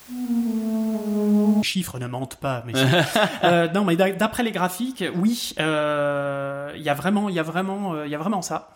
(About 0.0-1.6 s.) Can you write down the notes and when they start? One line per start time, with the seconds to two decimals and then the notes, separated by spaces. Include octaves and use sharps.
0.09 B3
0.26 A#3
0.44 A3
0.94 G#3
1.45 A3